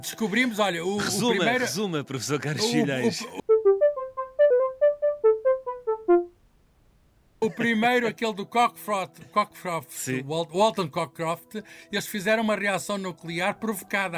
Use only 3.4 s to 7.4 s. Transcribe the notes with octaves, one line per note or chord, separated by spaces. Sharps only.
A4
G4
D5
C5
C5
D5
B4
C5
D5
D5
A4
C5
B4
A4
F4